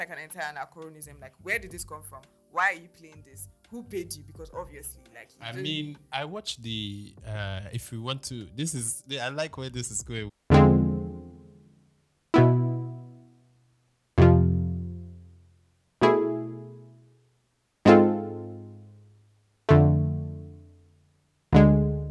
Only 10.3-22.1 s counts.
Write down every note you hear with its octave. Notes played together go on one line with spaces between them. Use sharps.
E2 D3 F3 G#3 C4
B2 B3 E4
F2 C3 F3
B2 A3 E4 G#4
G#2 G#3 C4 F4 A4
F2 D3 A3
D2 D3 G#3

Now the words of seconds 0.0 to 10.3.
like an entire anachronism like where did this come from why are you playing this who paid you because obviously like I mean, I watched the. Uh, if we want to, this is. I like where this is going.